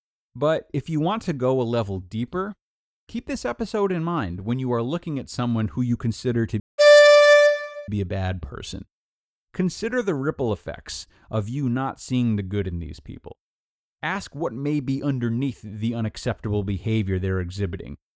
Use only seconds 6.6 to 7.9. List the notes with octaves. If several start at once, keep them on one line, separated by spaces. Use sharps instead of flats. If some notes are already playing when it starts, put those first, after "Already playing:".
D5